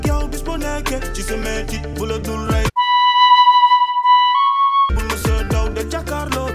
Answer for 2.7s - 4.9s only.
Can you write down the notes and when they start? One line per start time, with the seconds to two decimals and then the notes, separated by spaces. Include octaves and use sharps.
2.76 B5
4.03 B5
4.35 C#6